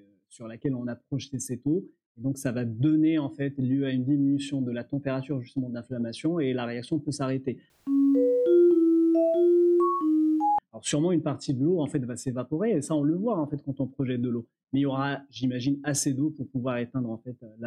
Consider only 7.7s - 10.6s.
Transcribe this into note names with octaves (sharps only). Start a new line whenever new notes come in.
C#4
B4
F4
E4
E5
F4
C#6
D#4
G#5